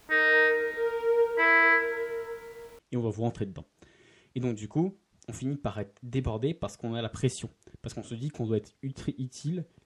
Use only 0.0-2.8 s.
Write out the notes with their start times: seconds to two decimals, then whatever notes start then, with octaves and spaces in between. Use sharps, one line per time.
0.10 D#4 A#4
0.74 A#4
1.38 E4 A#4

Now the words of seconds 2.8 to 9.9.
et on va vous rentrer dedans. Et donc du coup, on finit par être débordé parce qu'on a la pression, parce qu'on se dit qu'on doit être utile